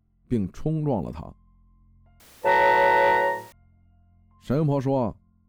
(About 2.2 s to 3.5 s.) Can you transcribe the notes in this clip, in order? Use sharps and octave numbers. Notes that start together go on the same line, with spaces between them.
A2 F#3 B4 A5 A#5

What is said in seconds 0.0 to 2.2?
并冲撞了他。